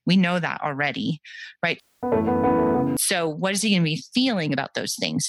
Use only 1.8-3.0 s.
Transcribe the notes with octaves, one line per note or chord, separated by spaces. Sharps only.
B3
F#2 E3 A3 C#4
B3
F#2 E3 B3
A3
C#3 E3 B3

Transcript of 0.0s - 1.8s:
We know that already right?